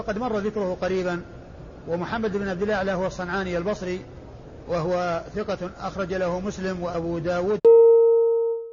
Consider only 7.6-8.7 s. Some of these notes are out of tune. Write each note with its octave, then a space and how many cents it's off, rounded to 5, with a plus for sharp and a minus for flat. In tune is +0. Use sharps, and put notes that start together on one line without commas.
A#4 -20